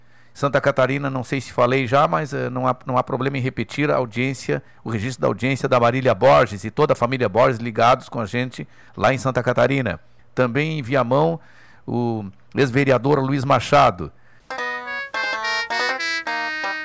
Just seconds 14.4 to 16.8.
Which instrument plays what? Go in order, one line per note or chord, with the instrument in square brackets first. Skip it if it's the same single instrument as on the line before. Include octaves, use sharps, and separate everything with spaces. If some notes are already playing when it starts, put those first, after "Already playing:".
[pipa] C4
[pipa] B3 [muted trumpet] D#5
[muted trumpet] C#5
[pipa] A3 [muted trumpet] C5
[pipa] G#3
A3
[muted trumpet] A#4
[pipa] A#3 [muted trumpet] F#4
[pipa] B3
C4
[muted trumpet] E4
[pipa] A#3 [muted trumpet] D#4
[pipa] G3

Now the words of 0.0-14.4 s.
Santa Catarina, não sei se falei já, mas eh, não, há, não há problema em repetir a audiência, o registro da audiência da Marília Borges e toda a família Borges ligados com a gente lá em Santa Catarina. Também em Viamão, o ex-vereador Luiz Machado.